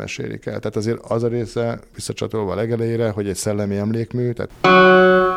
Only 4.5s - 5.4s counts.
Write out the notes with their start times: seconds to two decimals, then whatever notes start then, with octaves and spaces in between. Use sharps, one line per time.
4.64 F#3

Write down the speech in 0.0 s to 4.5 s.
mesélik el. Tehát azért az a része, visszacsatolva a legelejére, hogy egy szellemi emlékmű, tehát